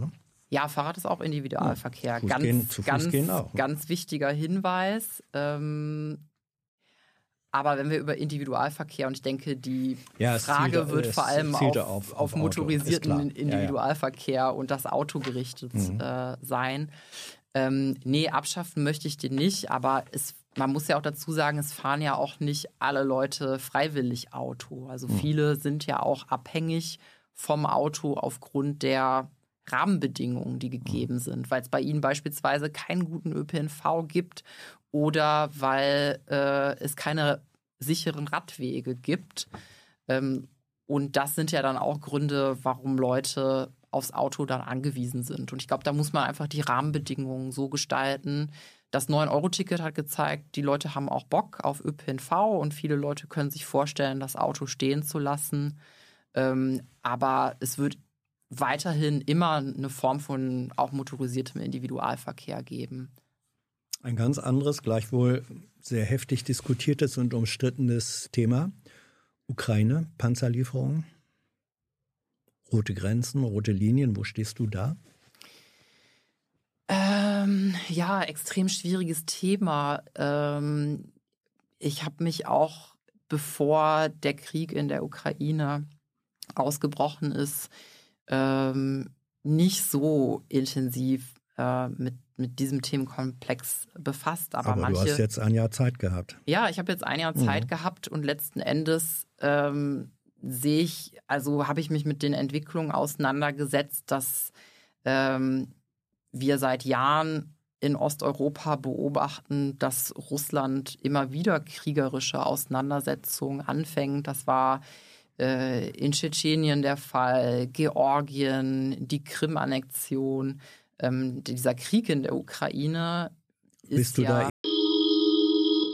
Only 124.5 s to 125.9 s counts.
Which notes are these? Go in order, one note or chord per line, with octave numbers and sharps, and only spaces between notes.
D#4 E4 G#4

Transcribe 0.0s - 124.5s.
ne? Ja, Fahrrad ist auch Individualverkehr. Ja, ganz, gehen, ganz, auch, ne? ganz wichtiger Hinweis. Ähm, aber wenn wir über Individualverkehr und ich denke, die ja, Frage zielt, wird vor allem auf, auf, auf, motorisierten Individualverkehr ja, ja. und das Auto gerichtet mhm. äh, sein. Ähm, nee, abschaffen möchte ich den nicht, aber es, man muss ja auch dazu sagen, es fahren ja auch nicht alle Leute freiwillig Auto. Also mhm. viele sind ja auch abhängig vom Auto aufgrund der Rahmenbedingungen, die gegeben mhm. sind, weil es bei ihnen beispielsweise keinen guten ÖPNV gibt oder weil äh, es keine sicheren Radwege gibt. Ähm, und das sind ja dann auch Gründe, warum Leute aufs Auto dann angewiesen sind. Und ich glaube, da muss man einfach die Rahmenbedingungen so gestalten. Das 9-Euro-Ticket hat gezeigt, die Leute haben auch Bock auf ÖPNV und viele Leute können sich vorstellen, das Auto stehen zu lassen. Ähm, aber es wird weiterhin immer eine Form von auch motorisiertem Individualverkehr geben. Ein ganz anderes, gleichwohl sehr heftig diskutiertes und umstrittenes Thema. Ukraine, Panzerlieferungen, rote Grenzen, rote Linien. Wo stehst du da? Ähm, ja, extrem schwieriges Thema. Ähm, ich habe mich auch, bevor der Krieg in der Ukraine ausgebrochen ist, ähm, nicht so intensiv äh, mit, mit diesem Themenkomplex befasst. Aber, Aber manche, du hast jetzt ein Jahr Zeit gehabt. Ja, ich habe jetzt ein Jahr Zeit mhm. gehabt und letzten Endes ähm, sehe ich, also habe ich mich mit den Entwicklungen auseinandergesetzt, dass ähm, wir seit Jahren in Osteuropa beobachten, dass Russland immer wieder kriegerische Auseinandersetzungen anfängt. Das war äh, in Tschetschenien der Fall, Georgien, die Krim-Annexion, ähm, dieser Krieg in der Ukraine. Bist du ja, da